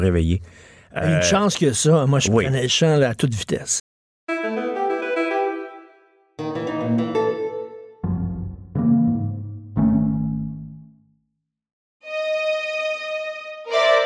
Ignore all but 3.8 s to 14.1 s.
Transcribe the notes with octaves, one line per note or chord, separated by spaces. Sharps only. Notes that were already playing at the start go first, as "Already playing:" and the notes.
E4
A3
B3
G4
E4
B4
E4
G4
D#3
E3
D#4
A#2
E3
A4
G1 C2 F#2 F3
C#3 E3 G#3 A#3
G#2
G#1 D#3 A3 C#4
D#5
A#4 C5 D5 E5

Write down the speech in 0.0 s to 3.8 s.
réveillé. Une chance que ça. Moi, je oui. prenais le champ là, à toute vitesse.